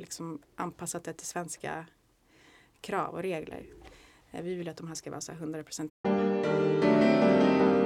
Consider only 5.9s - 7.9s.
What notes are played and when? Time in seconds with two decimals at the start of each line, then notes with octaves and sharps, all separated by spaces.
6.04 G3 A#3 D4
6.43 D#3 G3 A4
6.82 F#3 A3 D4
7.01 A3 C4
7.22 G3 A#3 D4
7.40 C4 D#4
7.60 G3 A#3 D4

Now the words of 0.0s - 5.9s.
liksom anpassat det till svenska krav och regler. Eh, Vi vill att de här ska vara så här 100%